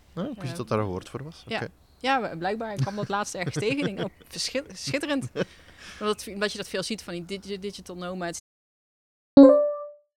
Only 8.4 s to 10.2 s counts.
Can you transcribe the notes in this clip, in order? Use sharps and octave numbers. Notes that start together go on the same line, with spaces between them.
C#4
C5
D5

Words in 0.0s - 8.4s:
Ah, ik wist eh, dat daar een woord voor was. ja. Ja, blijkbaar. Ik kwam dat laatste ergens tegen. Ik denk, oh, schitterend. Omdat, omdat je dat veel ziet van die digi- digital nomads.